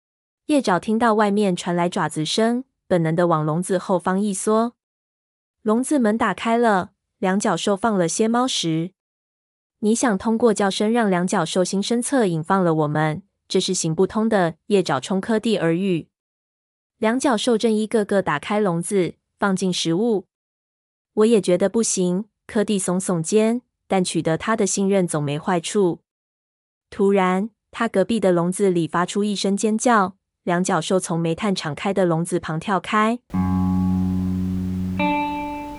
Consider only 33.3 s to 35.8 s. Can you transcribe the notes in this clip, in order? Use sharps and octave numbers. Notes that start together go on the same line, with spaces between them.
F#2
D4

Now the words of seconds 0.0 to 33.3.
叶爪听到外面传来爪子声，本能的往笼子后方一缩。笼子门打开了，两角兽放了些猫食。你想通过叫声让两角兽心生恻隐放了我们，这是行不通的。叶爪冲柯蒂而语。两角兽正一个个打开笼子，放进食物。我也觉得不行。柯蒂耸耸肩，但取得他的信任总没坏处。突然，他隔壁的笼子里发出一声尖叫，两角兽从煤炭敞开的笼子旁跳开。